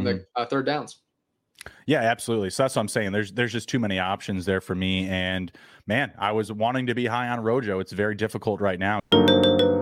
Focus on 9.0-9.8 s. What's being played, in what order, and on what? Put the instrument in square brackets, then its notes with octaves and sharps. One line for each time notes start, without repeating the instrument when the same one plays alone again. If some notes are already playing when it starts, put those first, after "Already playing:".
[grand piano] G2 D3 F#3 A#3 D#4 [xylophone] A#4
[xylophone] C5
C5
B4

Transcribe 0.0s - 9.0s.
the uh, third downs. Yeah, absolutely. So that's what I'm saying. There's there's just too many options there for me. And man, I was wanting to be high on Rojo. It's very difficult right now.